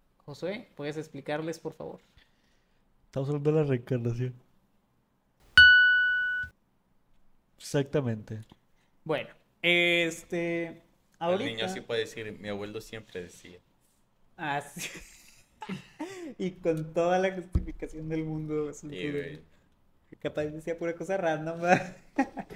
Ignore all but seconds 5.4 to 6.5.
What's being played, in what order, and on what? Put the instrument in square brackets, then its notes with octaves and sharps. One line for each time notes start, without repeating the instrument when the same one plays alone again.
[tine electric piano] F#6